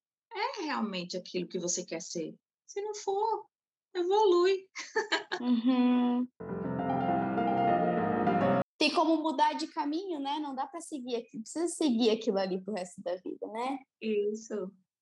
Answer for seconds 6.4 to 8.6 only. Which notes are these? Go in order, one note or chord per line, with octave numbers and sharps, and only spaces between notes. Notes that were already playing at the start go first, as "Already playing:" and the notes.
Already playing: F1
G3
C3
C3 F5
G3 G5
F5
C2
G3
A#3 F5
G5
C3 F5
A#1 D#5
A#3
G#2
A#1
G3 F5
C3 C#5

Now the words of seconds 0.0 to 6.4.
é realmente aquilo que você quer ser. Se não for, evolui. Uhum.